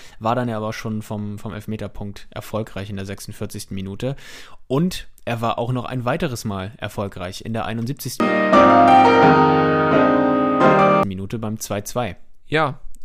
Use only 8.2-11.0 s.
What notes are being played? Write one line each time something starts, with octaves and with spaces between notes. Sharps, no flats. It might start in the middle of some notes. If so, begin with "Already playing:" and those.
Already playing: A#2 G3 A#3 D#4 D#5 D#6
G#2 F3 C4 D#4 D5 D6
F5
G5
A#4 A#5
F2 D#3 G#3 D#4
D3 G#3 C4 D#4
D#3 G3 A#3 D#4 C5 C6
D5 D6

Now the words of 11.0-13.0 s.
Minute beim 2-2. Ja,